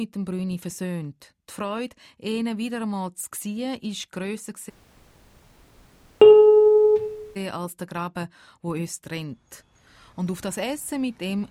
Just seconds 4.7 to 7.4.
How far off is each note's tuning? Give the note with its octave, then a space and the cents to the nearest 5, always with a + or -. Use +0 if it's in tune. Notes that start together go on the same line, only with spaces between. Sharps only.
G#4 +40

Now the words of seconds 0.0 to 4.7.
mit dem Brüni versöhnt. Die Freude, ihn wieder einmal zu sehen, ist grösser